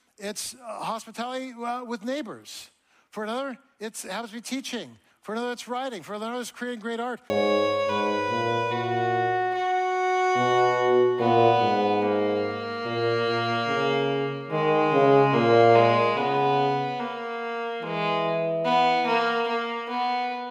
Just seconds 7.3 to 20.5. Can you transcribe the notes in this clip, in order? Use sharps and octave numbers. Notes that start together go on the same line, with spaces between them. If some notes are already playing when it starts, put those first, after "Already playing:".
Already playing: G#2 C#5
G#2 B4
A#2
A#2 F#4
F#4
B2
A#2 B3
G#2
A#3
A#2
A#2
C#3
D#3 G#3
C#3
A#2 A#3
G#3
C#3 B3
A#3
E3 G#3
B3
A#3
A#3
B3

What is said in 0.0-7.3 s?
it's uh, hospitality uh, with neighbors. For another, it's, it happens to be teaching. For another, it's writing. For another, it's creating great art.